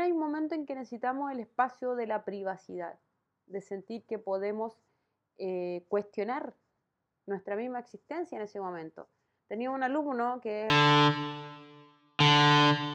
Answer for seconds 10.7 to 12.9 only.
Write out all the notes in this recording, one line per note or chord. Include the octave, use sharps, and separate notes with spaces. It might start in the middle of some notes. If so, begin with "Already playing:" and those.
Already playing: D3
D3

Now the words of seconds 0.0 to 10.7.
hay un momento en que necesitamos el espacio de la privacidad, de sentir que podemos eh, cuestionar nuestra misma existencia en ese momento. Tenía un alumno que